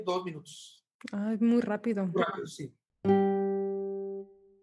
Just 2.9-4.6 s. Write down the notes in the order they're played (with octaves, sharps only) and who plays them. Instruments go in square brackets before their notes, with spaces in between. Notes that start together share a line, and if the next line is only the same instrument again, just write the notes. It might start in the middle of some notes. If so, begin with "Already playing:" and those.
[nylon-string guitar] G3 G4